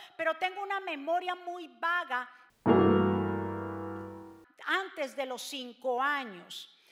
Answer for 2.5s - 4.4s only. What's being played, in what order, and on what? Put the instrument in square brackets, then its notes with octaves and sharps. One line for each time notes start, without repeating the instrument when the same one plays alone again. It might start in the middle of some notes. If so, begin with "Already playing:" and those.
[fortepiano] G2 E3 A3 A#3 F#4 A#4